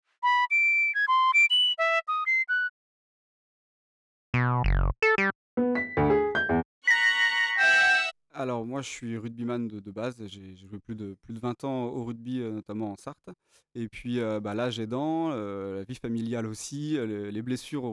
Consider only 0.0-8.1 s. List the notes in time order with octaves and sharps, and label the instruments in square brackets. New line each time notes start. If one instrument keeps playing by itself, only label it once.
[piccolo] B5
D7
G#6
C6
D7
F#7
E5
D#6
C7
F#6
[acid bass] B2
F#1
A4
G3
[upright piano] B3
B6
D2
G#4
G6
E2
[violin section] A#5 C#6 F#6 [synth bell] A#6 B6
[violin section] E5 F#5 E6 [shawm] G5